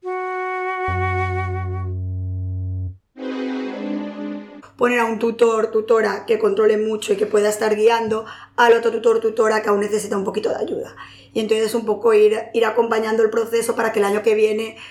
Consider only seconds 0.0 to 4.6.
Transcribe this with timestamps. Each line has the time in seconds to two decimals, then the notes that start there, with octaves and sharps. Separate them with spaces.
0.04 F#4
0.88 F#2
3.14 C4 D#4 F#4 G#4 B4 C5
3.61 G#3 D4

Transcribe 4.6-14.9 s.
poner a un tutor, tutora que controle mucho y que pueda estar guiando al otro tutor, tutora que aún necesita un poquito de ayuda. Y entonces un poco ir, ir acompañando el proceso para que el año que viene